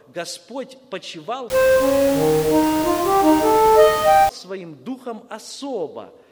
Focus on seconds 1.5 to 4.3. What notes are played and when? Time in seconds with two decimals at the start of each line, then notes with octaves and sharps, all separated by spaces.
1.51 C5
1.81 C#4
2.12 D#3
2.50 D#4
2.85 F4
3.05 G4
3.22 D#4
3.43 A4
3.77 D#5
4.07 G5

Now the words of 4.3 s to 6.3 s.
своим духом особо.